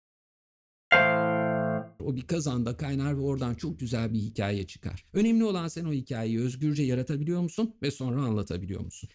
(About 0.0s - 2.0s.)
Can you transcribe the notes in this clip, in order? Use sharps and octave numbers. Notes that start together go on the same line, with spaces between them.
A2 E3 A3 C5 F5